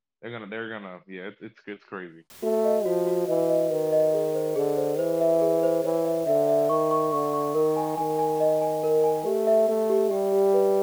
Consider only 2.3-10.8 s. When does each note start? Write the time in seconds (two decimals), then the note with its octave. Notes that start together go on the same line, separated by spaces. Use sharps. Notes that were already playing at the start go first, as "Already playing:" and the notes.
2.43 A3 F#4
2.65 D#5
2.86 F3 F#4
3.07 F#4
3.28 E3 D#5
3.49 D#5
3.71 D#3 B4
3.92 D#5
4.14 G#4
4.35 C5
4.56 D3 G#4
4.78 C5
4.99 E3 C5
5.21 E5
5.42 G#4
5.63 C5
5.84 E3 C#5
6.05 E5
6.27 D3 E5
6.48 E5
6.69 D#3 C#6
6.91 C#6
7.12 D3 C#6
7.33 C#6
7.54 D#3 A#4
7.76 G#5
7.97 D#3 G#5
8.19 G#5
8.40 D#5
8.61 G#5
8.83 A#4
9.04 G#5
9.26 A3 G4
9.47 E5
9.69 A3 E5
9.90 G4
10.11 G3 G4
10.32 G4
10.54 B4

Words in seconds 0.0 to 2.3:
They're gonna, they're gonna, yeah, it's it's, it's crazy.